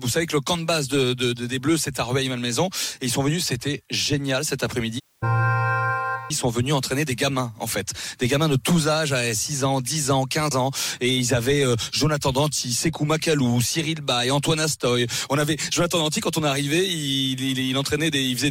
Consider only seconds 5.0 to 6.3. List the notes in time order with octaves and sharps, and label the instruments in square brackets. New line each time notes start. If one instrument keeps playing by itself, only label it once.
[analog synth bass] A#2 [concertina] A#4 C5 G5